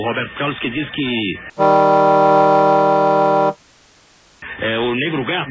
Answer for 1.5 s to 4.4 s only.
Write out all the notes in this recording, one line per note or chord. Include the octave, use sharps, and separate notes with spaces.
D#3 G3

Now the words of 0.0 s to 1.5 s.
Roberto Carlos que diz que